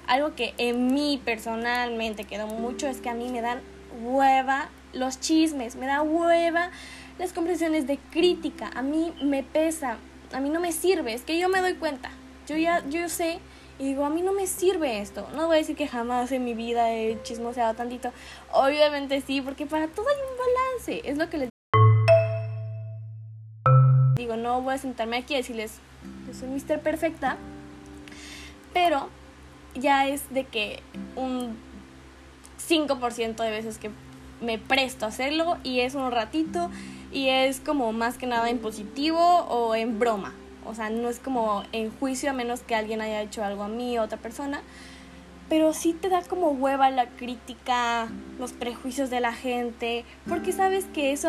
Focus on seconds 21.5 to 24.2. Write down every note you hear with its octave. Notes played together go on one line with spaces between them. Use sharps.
A2
E5
C3